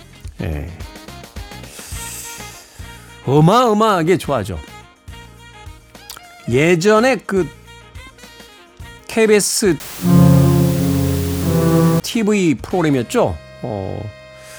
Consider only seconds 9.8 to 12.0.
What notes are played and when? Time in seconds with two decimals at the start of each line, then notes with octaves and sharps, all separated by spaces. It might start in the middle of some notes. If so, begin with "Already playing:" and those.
10.04 F2 C#3 F3
10.73 F2 C#3
11.41 F2 C3 E3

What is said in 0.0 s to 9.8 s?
예. 어마어마하게 좋아하죠. 예전에 그 KBS